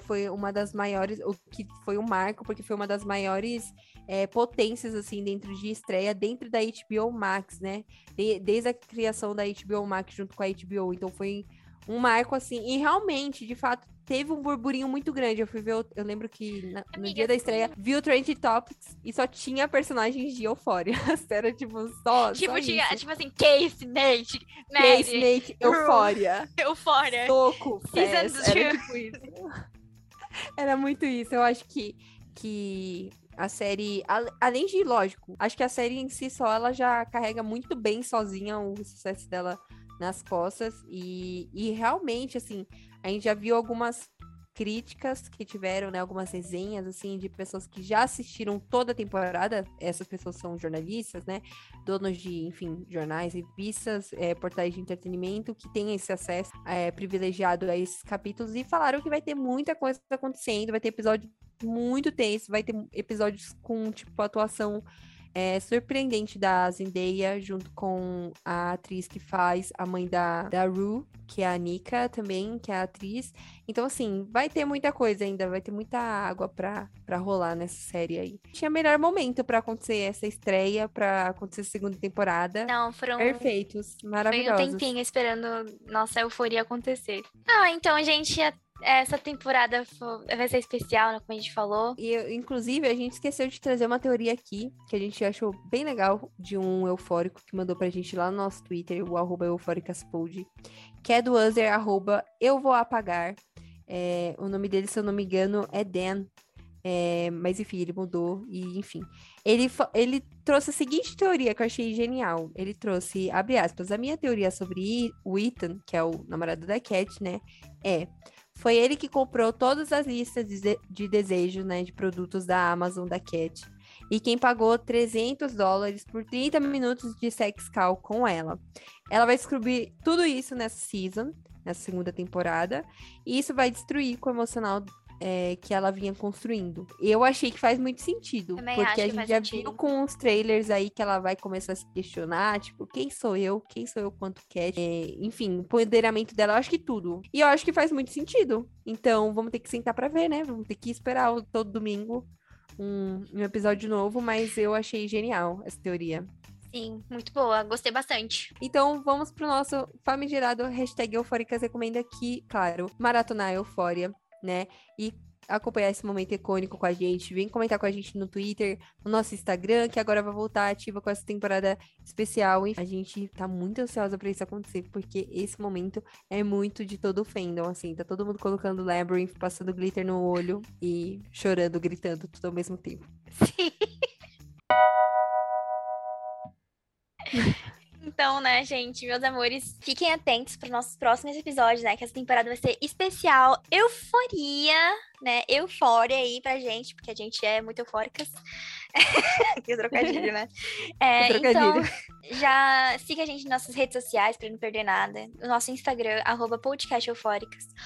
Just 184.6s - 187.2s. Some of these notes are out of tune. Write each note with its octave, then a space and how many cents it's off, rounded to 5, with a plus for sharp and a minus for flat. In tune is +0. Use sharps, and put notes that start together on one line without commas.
D#5 +0 F#5 +0 B5 -20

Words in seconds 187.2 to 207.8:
Então, né, gente, meus amores, fiquem atentos para os nossos próximos episódios, né? Que essa temporada vai ser especial euforia, né? Eufória aí pra gente, porque a gente é muito eufóricas. que trocadilho, né? É, Que trocadilho. Então, já siga a gente nas nossas redes sociais para não perder nada. O nosso Instagram, arroba podcasteufóricas.